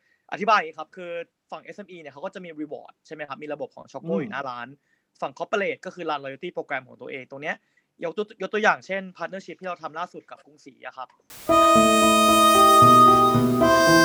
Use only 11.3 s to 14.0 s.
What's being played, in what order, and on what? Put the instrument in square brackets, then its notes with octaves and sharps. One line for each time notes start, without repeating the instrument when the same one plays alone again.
[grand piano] E4 [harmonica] D#5
[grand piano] A3
E4
E4
G4
B2
G4
B2
[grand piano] E4 [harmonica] C5
[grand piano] E3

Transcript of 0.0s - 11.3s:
อธิบายอย่างนี้ครับคือ ฝั่ง SME เนี่ยเขาก็จะมี reward ใช่ไหมครับ มีระบบของช็อกโกอืมอยู่หน้าร้าน ฝั่ง corporate ก็คือ run loyalty โปรแกรมของตัวเองตรงเนี้ย ยกตัวยกตัวอย่างเช่น partnership ที่เราทำล่าสุดกับกรุงศรีอะครับ